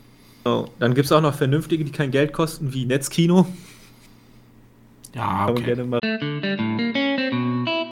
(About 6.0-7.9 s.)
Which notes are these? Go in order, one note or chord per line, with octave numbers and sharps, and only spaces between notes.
A3
D3
G3
A2
A#3
C#4
C4
B2
E4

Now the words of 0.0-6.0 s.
Genau. Dann gibt es auch noch vernünftige, die kein Geld kosten, wie Netzkino. Ja, Kann man okay. gerne mal